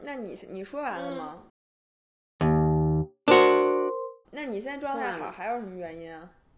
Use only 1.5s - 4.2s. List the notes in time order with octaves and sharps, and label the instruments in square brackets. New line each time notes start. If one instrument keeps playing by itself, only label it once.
[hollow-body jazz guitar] D#2
[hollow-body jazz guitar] D4 F#4 [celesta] A#4 C5 C6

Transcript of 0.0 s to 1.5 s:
那你你说完了吗？